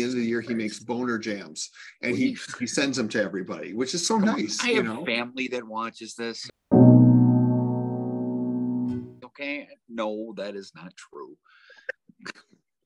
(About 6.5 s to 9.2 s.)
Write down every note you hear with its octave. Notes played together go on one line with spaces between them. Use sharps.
B2 F#3 A3 C4 D#4